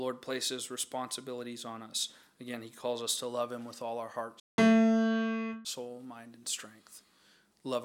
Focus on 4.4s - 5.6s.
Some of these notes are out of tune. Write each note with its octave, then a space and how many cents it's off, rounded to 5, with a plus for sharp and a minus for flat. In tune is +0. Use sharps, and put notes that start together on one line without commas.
A3 +30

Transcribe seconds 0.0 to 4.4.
Lord places responsibilities on us. Again, he calls us to love him with all our heart,